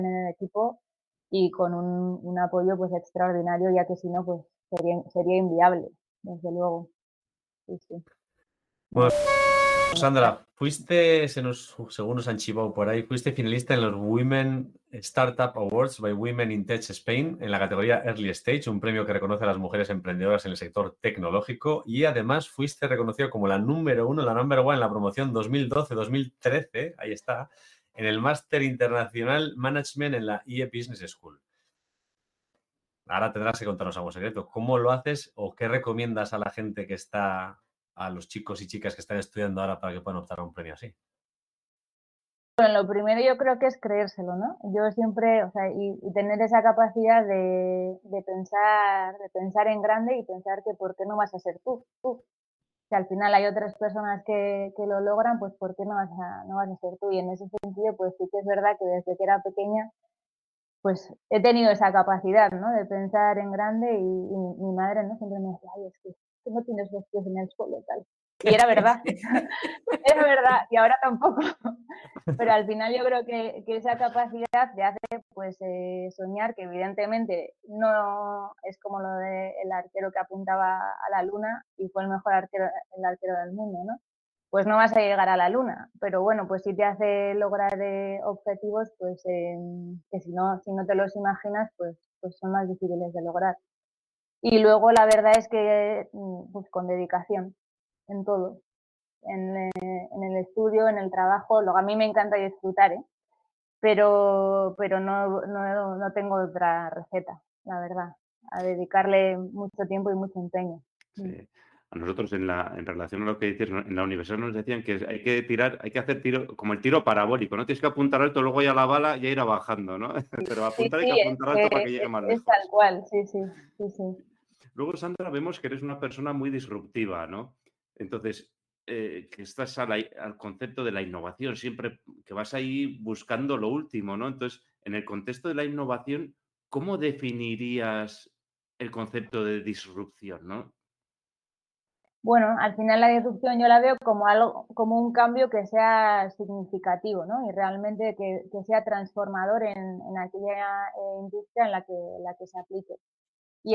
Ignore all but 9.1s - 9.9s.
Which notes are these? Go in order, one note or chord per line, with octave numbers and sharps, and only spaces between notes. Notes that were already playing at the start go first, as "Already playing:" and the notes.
Already playing: D5
C#5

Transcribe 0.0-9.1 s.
en el equipo y con un, un, apoyo pues extraordinario, ya que si no, pues sería, sería inviable, desde luego. Sí, sí. Bueno,